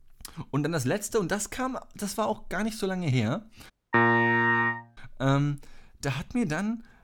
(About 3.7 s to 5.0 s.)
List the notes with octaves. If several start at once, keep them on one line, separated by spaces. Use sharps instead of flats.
A#2 A#5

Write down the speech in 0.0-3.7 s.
Und dann das letzte, und das kam, das war auch gar nicht so lange her.